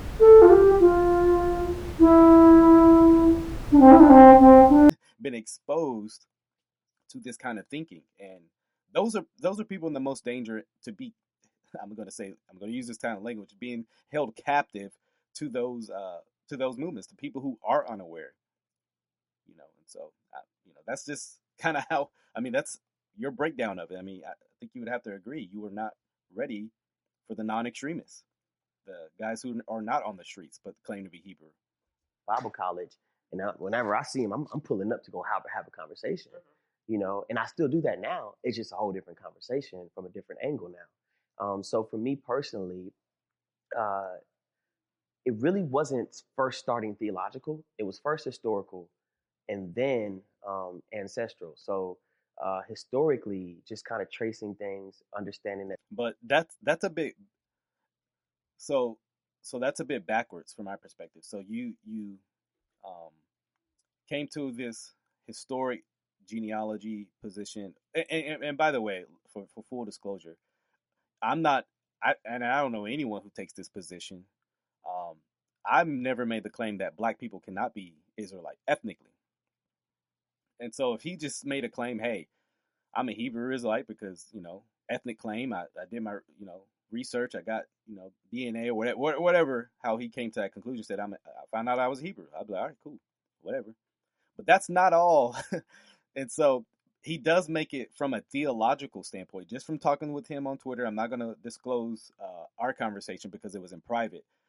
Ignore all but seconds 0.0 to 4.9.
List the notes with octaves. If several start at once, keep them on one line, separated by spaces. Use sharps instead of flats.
A4
F4
G4
F4
E4
D4
C4
E4
D4
C4
C4
D4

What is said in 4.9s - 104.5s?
been exposed to this kind of thinking. And those are those are people in the most danger to be. I'm going to say I'm going to use this kind of language, being held captive to those uh, to those movements, to people who are unaware. You know, and so I, you know that's just kind of how. I mean, that's your breakdown of it. I mean, I think you would have to agree you were not ready for the non-extremists, the guys who are not on the streets but claim to be Hebrew. Bible college, and I, whenever I see him, I'm, I'm, pulling up to go have, have a conversation. Mm-hmm. You know, and I still do that now. It's just a whole different conversation from a different angle now. Um, so for me personally, uh, it really wasn't first starting theological. It was first historical, and then um, ancestral. So uh, historically, just kind of tracing things, understanding that. But that's that's a big. So so that's a bit backwards from my perspective. So you you um, came to this historic genealogy position, and, and, and by the way, for, for full disclosure, I'm not, I, and I don't know anyone who takes this position. Um, I've never made the claim that black people cannot be Israelite ethnically. And so if he just made a claim, hey, I'm a Hebrew Israelite because, you know, ethnic claim, I, I did my, you know, research, I got, you know, DNA or whatever, whatever, how he came to that conclusion, said, I'm, I found out I was Hebrew. I'd be like, all right, cool, whatever. But that's not all. and so he does make it from a theological standpoint. Just from talking with him on Twitter, I'm not going to disclose uh, our conversation because it was in private,